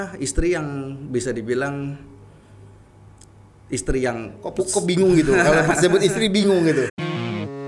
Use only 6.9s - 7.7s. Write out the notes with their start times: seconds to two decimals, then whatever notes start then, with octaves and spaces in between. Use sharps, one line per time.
6.99 D#3 F3
7.15 A#2
7.30 G#2
7.40 D#3
7.46 C#3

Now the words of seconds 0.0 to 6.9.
istri yang bisa dibilang istri yang Kok, kok bingung gitu? Kalau pas sebut istri bingung gitu.